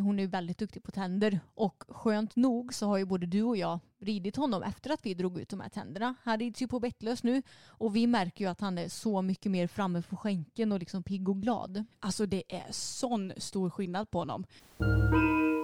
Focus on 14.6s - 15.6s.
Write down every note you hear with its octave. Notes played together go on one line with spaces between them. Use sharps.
C2 G#2 F6
D#4 A#4 B5 D#7 E7